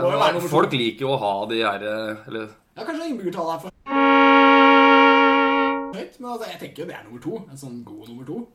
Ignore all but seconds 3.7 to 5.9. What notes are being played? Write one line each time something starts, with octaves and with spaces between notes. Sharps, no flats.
C#4 A#4